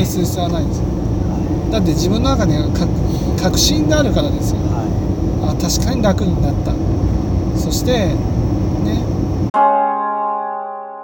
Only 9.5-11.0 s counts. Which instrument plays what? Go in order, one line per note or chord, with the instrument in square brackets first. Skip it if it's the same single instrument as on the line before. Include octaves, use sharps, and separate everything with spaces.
[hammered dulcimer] G#3 C#4 G4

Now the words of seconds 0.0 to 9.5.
証明する必要はないんです。よはだって自分の中にはか確信があるからですよ。い。はあ確かに楽になった。そしてね、